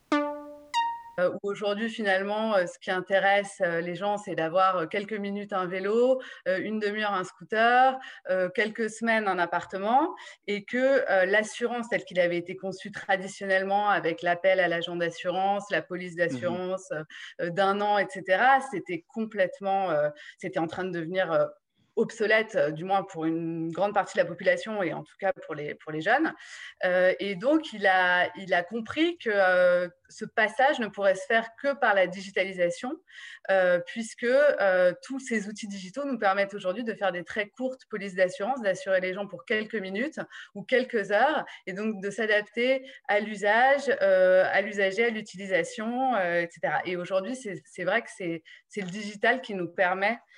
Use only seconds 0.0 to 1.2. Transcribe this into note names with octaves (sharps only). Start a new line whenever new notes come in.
D4
A#5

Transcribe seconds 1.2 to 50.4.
où aujourd'hui finalement, ce qui intéresse les gens, c'est d'avoir quelques minutes un vélo, une demi-heure un scooter, quelques semaines un appartement et que euh, l'assurance telle qu'il avait été conçu traditionnellement avec l'appel à l'agent d'assurance, la police mmh d'assurance euh, d'un an, etc., c'était complètement, euh, c'était en train de devenir obsolète, euh, du moins pour une grande partie de la population et en tout cas pour les, pour les jeunes. Euh, et donc, il a, il a compris que euh, ce passage ne pourrait se faire que par la digitalisation, puisque tous ces outils digitaux nous permettent aujourd'hui de faire des très courtes polices d'assurance, d'assurer les gens pour quelques minutes ou quelques heures, et donc de s'adapter à l'usage, à l'usager, à l'utilisation, etc. Et aujourd'hui, c'est vrai que c'est le digital qui nous permet